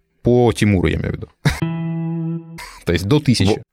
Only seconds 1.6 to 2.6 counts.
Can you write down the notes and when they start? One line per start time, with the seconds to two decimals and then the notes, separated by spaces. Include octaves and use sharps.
1.62 E3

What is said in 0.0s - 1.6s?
По Тимуру, я имею в виду.